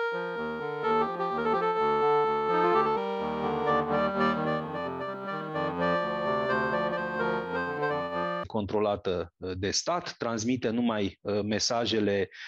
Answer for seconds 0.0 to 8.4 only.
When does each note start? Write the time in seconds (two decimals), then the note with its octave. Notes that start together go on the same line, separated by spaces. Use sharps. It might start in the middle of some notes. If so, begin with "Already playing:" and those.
Already playing: A#4
0.13 F3
0.37 D#2
0.60 D3
0.83 D#2 A4
1.01 G4
1.08 F3
1.19 G4
1.31 D#2
1.37 A#4
1.45 A4
1.52 F3 G4
1.61 A4
1.78 D2
2.01 D3
2.25 D2
2.48 F3 D#4
2.63 F4
2.73 D2 G4
2.85 A4
2.95 G3 A#4
3.19 D#2
3.42 D3
3.66 D#2 D5
3.90 G3 D5
4.13 D#2
4.19 D5
4.36 D#3
4.46 D5
4.61 F2
4.74 D5
4.84 C3
5.00 D5
5.07 G3
5.27 D#3 D5
5.54 F2 D5
5.78 F3 D5
6.01 D2
6.25 C3
6.49 D2 C5
6.72 F3 D5
6.92 D5
6.96 D2 C5
7.19 F3 A#4
7.43 F2
7.54 C5
7.67 D3
7.82 C5
7.90 F2 D5
8.14 F3